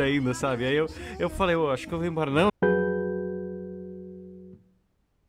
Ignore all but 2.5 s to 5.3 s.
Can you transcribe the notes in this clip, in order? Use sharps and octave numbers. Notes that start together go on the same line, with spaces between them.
F2 F#3 F#4 G#4 B4 G6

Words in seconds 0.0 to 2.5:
ainda, sabe? Aí eu, eu falei, eu acho que eu vou embora. Não,